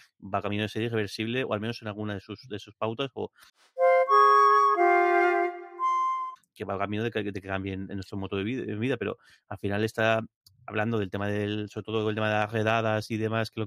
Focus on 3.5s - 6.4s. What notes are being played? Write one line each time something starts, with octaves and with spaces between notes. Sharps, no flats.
C5 F5
G#4 C#6
F4 G4 F5
C6